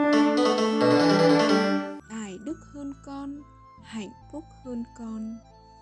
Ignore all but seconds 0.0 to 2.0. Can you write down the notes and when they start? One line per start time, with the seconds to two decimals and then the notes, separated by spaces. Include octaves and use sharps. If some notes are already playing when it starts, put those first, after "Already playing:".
Already playing: D4
0.13 A3
0.37 B3
0.45 A3
0.58 A3
0.71 D4
0.81 B2
0.91 D3
1.00 E3
1.10 G3
1.19 E3
1.29 D3
1.40 A3
1.49 G3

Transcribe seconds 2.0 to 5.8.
tài đức hơn con, Hạnh phúc hơn con?